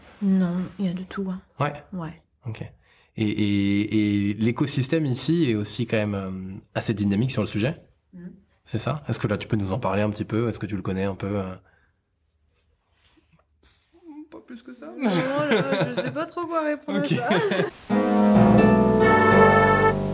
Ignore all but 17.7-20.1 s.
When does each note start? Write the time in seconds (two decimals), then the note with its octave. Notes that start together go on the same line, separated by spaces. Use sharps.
17.90 G#2 G#3 A#3 B3
18.35 D#1 B1
18.58 A3 D4 A4
19.00 G2 F#4 A4 A#4 C#6
19.31 G1